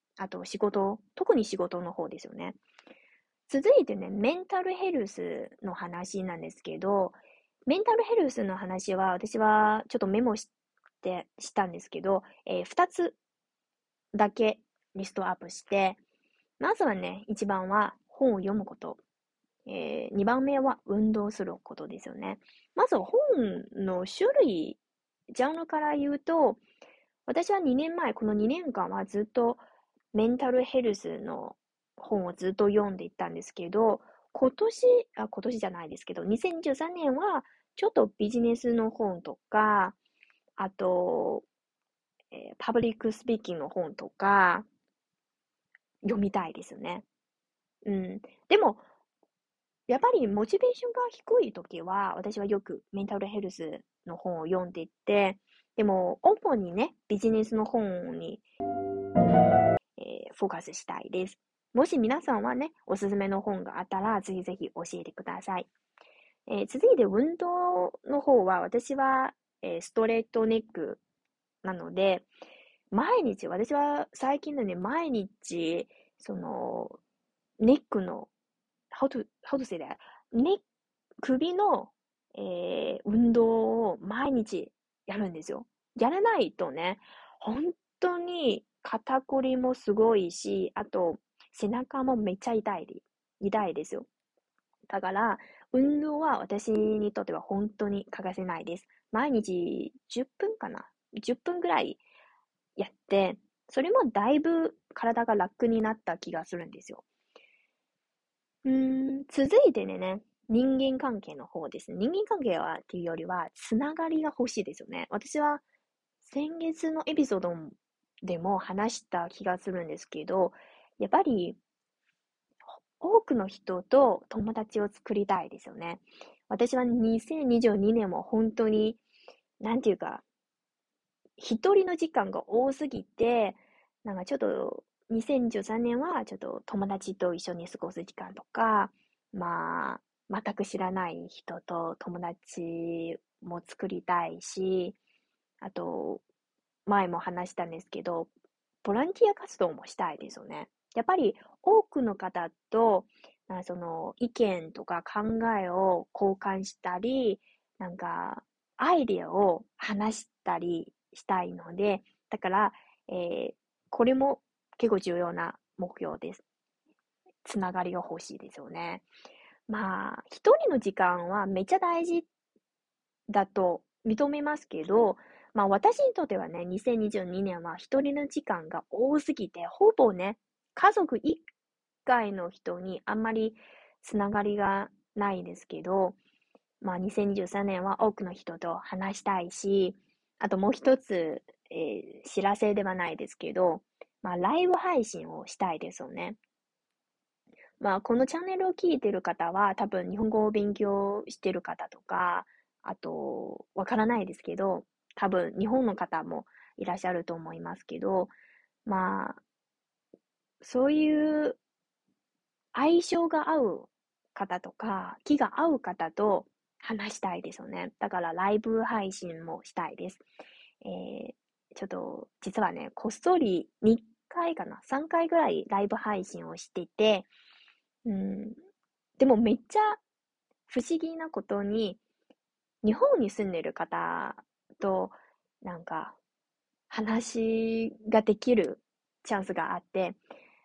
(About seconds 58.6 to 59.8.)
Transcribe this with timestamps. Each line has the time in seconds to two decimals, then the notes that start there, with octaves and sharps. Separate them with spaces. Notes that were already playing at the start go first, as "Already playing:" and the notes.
Already playing: G2 B3 F5
59.15 A2 F3 A#3 D#5 F5
59.33 E5 F#5
59.52 E5 F#5